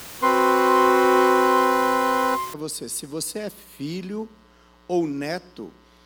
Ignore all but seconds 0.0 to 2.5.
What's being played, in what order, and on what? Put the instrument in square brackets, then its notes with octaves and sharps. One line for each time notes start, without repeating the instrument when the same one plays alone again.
[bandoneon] C4 B4 [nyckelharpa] F#4 [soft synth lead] C6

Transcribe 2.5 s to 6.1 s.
você: se você é filho ou neto